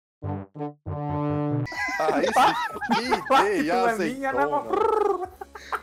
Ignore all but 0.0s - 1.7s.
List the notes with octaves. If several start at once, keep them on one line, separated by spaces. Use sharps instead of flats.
G2 D3
D3
F#2 D3
F#2
G2
B2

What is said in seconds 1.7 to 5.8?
Aí sim. Tu DJ é minha azeitona. namorada.